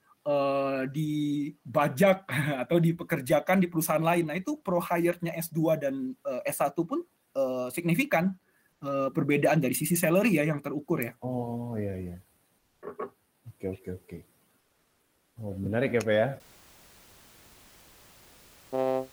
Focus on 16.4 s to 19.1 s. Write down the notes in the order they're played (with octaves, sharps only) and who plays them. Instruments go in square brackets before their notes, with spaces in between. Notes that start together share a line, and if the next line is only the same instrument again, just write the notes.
[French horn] C3